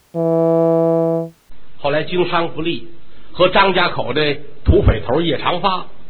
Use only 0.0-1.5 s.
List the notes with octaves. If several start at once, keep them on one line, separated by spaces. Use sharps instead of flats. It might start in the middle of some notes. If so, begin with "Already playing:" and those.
E3